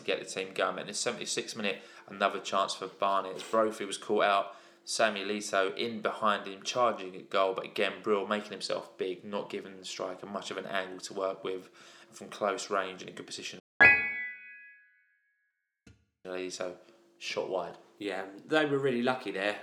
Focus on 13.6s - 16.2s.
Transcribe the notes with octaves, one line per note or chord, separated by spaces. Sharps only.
G#6 B6 C#7 D#7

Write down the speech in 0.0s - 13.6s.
get the team going. in the 76th minute, another chance for Barnet as Brophy was caught out Sammy Lito in behind him, charging at goal, but again, Brill making himself big, not giving the striker much of an angle to work with from close range and in a good position.